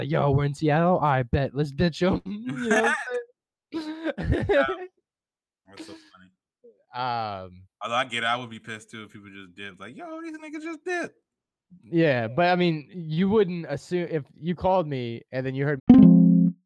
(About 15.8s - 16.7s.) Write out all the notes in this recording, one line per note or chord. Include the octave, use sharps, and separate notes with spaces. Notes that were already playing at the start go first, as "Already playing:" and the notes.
F3 G#3 B3 C4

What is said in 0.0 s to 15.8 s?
like yo we're in seattle i bet let's ditch him you know that's so funny. um Although I get, I would be pissed too if people just did. Like, yo, these niggas just did. Yeah but i mean you wouldn't assume if you called me and then you heard